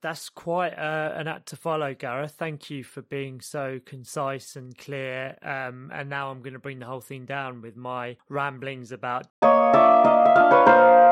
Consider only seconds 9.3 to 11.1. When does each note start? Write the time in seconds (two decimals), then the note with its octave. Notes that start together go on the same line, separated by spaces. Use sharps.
9.42 A#3 C#5 D#5
9.73 D4 F4 D5 E5
10.04 A#3 D#5 F5
10.25 E5
10.35 D4 F4 D#5 F5
10.51 B4 C#5
10.66 A#3 A#4 C5